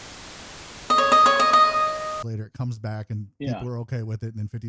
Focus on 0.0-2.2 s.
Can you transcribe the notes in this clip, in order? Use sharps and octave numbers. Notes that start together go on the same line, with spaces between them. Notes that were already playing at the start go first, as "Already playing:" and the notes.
D#5
C#5
D#5
C#5
D#5
D#5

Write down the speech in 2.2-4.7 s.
later it comes back and Yeah. people are okay with it and then 50